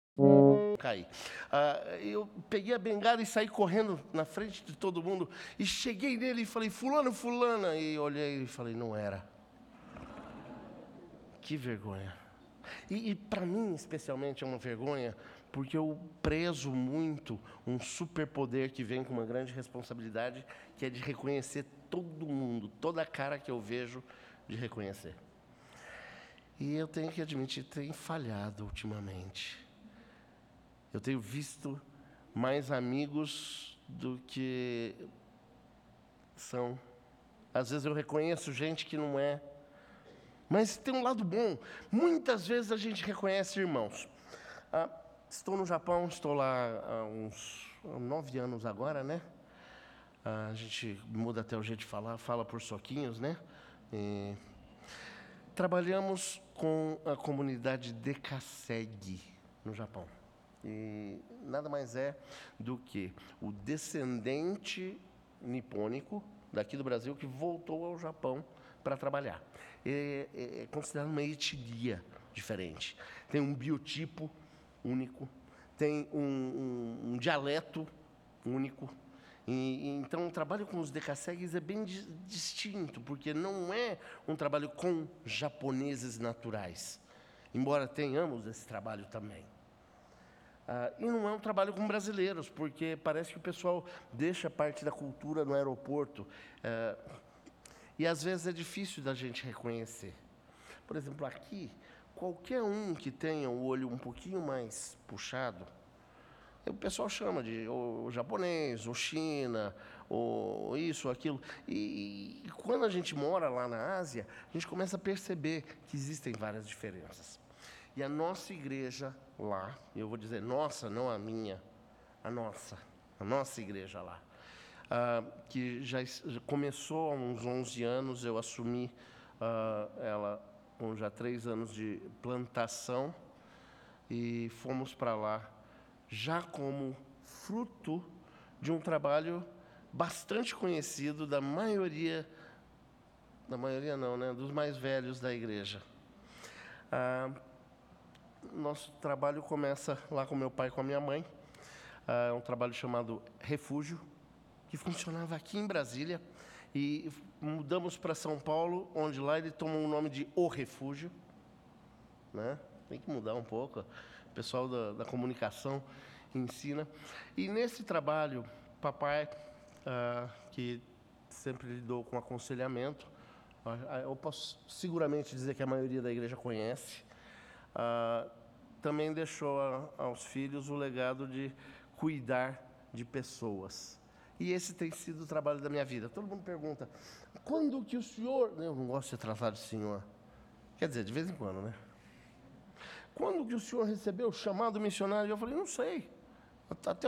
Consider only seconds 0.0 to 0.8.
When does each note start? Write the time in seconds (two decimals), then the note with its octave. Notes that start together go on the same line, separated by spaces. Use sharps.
0.19 C#3 G3
0.42 G#3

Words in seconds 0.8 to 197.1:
cair. Ah, eu peguei a bengala e saí correndo na frente de todo mundo e cheguei nele e falei, fulano, fulana, e olhei e falei, não era. Que vergonha. E, e para mim, especialmente, é uma vergonha, porque eu prezo muito um superpoder que vem com uma grande responsabilidade, que é de reconhecer todo mundo, toda cara que eu vejo, de reconhecer. E eu tenho que admitir, tem falhado ultimamente. Eu tenho visto mais amigos do que são. Às vezes eu reconheço gente que não é. Mas tem um lado bom. Muitas vezes a gente reconhece irmãos. Ah, estou no Japão, estou lá há uns nove anos agora, né? Ah, a gente muda até o jeito de falar, fala por soquinhos, né? E trabalhamos com a comunidade Dekaseg no Japão. E nada mais é do que o descendente nipônico daqui do Brasil que voltou ao Japão para trabalhar. É, é- considerado uma etnia diferente. Tem um biotipo único, tem um, um- um dialeto único. E então o trabalho com os decassegues é bem di- distinto, porque não é um trabalho com japoneses naturais, embora tenhamos esse trabalho também. Ah, e não é um trabalho com brasileiros, porque parece que o pessoal deixa parte da cultura no aeroporto. ah, e às vezes é difícil da gente reconhecer. Por exemplo, aqui, qualquer um que tenha o olho um pouquinho mais puxado, o pessoal chama de o japonês, ou China, ou isso, ou aquilo. E, e quando a gente mora lá na Ásia, a gente começa a perceber que existem várias diferenças. E a nossa igreja lá, eu vou dizer nossa, não a minha, a nossa, a nossa igreja lá, ah, que já, começou há uns 11 anos, eu assumi ah, ela com já três anos de plantação e fomos para lá já como fruto de um trabalho bastante conhecido da maioria, da maioria não, né, dos mais velhos da igreja. Ah, nosso trabalho começa lá com meu pai e com a minha mãe. É um trabalho chamado Refúgio, que funcionava aqui em Brasília. E mudamos para São Paulo, onde lá ele tomou o nome de O Refúgio. Né? Tem que mudar um pouco. O pessoal da, da comunicação ensina. E nesse trabalho, papai, ah, que sempre lidou com aconselhamento, ah, eu posso seguramente dizer que a maioria da igreja conhece, ah, também deixou a, aos filhos o legado de cuidar de pessoas. E esse tem sido o trabalho da minha vida. Todo mundo pergunta, quando que o senhor... Eu não gosto de ser tratado de senhor. Quer dizer, de vez em quando, né? Quando que o senhor recebeu o chamado missionário? Eu falei, não sei. Até